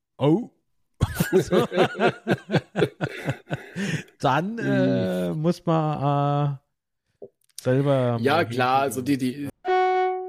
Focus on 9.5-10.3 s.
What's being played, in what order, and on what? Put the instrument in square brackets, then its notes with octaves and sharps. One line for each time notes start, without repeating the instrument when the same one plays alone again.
[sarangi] F#4